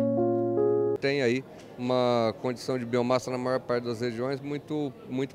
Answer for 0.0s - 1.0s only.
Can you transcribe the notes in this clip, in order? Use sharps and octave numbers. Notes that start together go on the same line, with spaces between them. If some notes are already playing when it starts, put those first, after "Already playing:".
Already playing: A#2 A#3 C#4
F4
G#4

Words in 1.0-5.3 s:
tem aí uma condição de biomassa na maior parte das regiões muito, muito